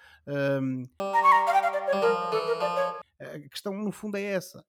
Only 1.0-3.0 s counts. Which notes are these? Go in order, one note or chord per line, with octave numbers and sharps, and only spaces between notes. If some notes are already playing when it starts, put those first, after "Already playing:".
Already playing: G3
A#5
C#6
A#5
F5
G5
F5
D5
C#5
G3
F3 A#4
E3 A4
A#4
F3 D5
C#5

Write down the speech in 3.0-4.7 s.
a questão no fundo é essa.